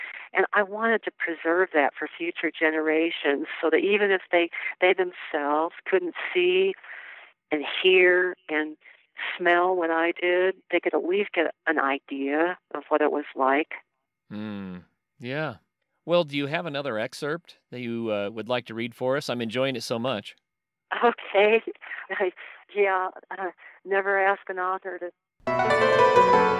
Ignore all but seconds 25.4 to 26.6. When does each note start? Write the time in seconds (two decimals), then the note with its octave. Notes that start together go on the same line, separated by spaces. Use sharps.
25.47 B2 E5
25.59 F#5
25.65 A3
25.70 D5
25.81 A3 C5
25.92 C5
25.99 A3 B4
26.16 F#3 B4
26.28 B4
26.33 F#2 A4